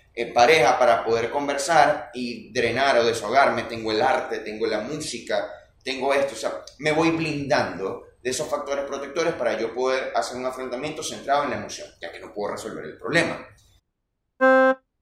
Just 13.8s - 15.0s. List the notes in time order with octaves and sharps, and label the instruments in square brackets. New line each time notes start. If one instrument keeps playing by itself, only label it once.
[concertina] C4 C5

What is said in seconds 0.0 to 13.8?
eh, pareja, para poder conversar y drenar o desahogarme. Tengo el arte, tengo la música, tengo esto. O sea, me voy blindando de esos factores protectores para yo poder hacer un afrontamiento centrado en la emoción, ya que no puedo resolver el problema